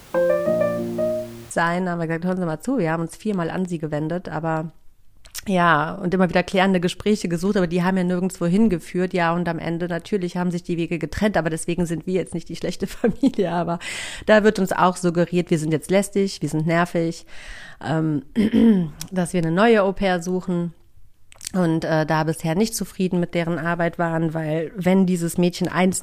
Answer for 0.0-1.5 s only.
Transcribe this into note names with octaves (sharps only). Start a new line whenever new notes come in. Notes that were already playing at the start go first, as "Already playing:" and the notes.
F3 C5
D5
A#1 D#5
D5
A#2
D#5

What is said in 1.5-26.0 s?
sein. Da haben wir gesagt, hören Sie mal zu, wir haben uns viermal an sie gewendet, aber ja, und immer wieder klärende Gespräche gesucht, aber die haben ja nirgendwo hingeführt. Ja, und am Ende natürlich haben sich die Wege getrennt, aber deswegen sind wir jetzt nicht die schlechte Familie. Aber da wird uns auch suggeriert, wir sind jetzt lästig, wir sind nervig, ähm, dass wir eine neue Au pair suchen und äh, da bisher nicht zufrieden mit deren Arbeit waren, weil wenn dieses Mädchen eins